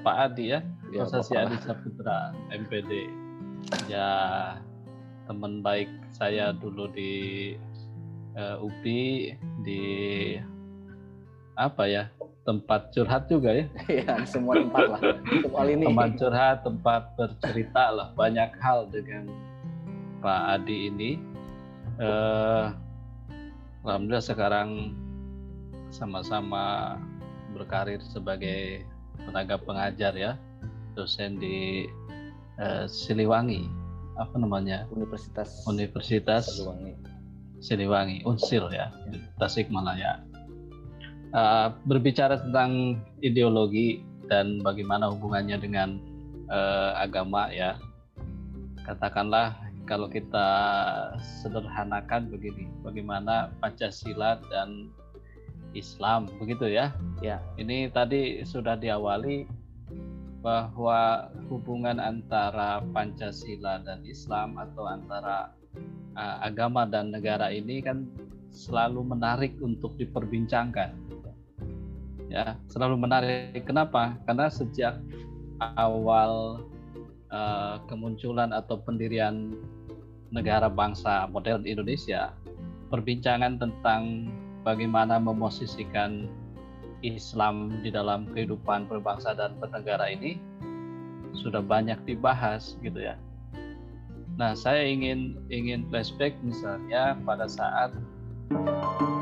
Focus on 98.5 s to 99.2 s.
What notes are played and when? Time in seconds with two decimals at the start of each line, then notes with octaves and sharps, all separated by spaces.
98.51 F#2 D3
98.67 D5
98.83 C6
98.99 D3 C6